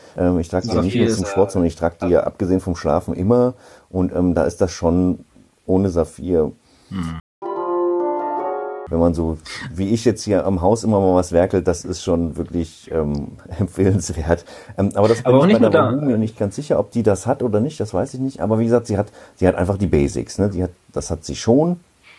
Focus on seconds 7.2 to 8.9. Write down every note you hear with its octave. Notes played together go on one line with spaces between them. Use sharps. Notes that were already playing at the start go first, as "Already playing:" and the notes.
G3 F4 B5
F3
D4
D#5 F5 A5
F#4 G#4 C#5